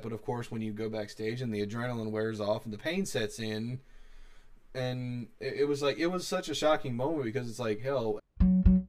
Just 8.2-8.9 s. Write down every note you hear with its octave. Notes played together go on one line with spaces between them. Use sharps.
F#3
F#3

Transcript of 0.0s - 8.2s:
But of course, when you go backstage and the adrenaline wears off and the pain sets in and it, it was like it was such a shocking moment because it's like hell